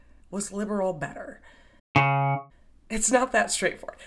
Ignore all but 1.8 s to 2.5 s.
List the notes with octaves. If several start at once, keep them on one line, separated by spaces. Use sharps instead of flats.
C#3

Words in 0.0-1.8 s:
was liberal better?